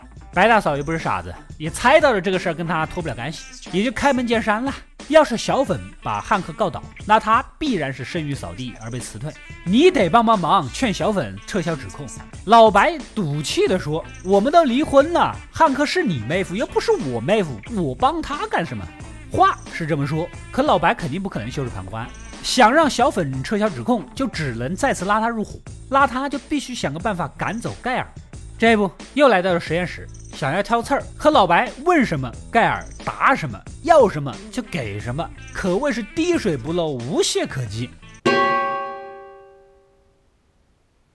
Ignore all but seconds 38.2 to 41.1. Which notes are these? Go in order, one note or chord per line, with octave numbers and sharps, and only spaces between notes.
G4 C#5 G#5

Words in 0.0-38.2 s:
白大嫂又不是傻子，也猜到了这个事儿跟他脱不了干系，也就开门见山了。要是小粉把汉克告倒，那他必然是声誉扫地而被辞退。你得帮帮忙，劝小粉撤销指控。老白赌气地说：“我们都离婚了，汉克是你妹夫，又不是我妹夫，我帮他干什么？”话是这么说，可老白肯定不可能袖手旁观。想让小粉撤销指控，就只能再次拉他入伙，拉他就必须想个办法赶走盖尔。这不又来到了实验室，想要挑刺儿，可老白问什么盖尔答什么，要什么就给什么，可谓是滴水不漏，无懈可击。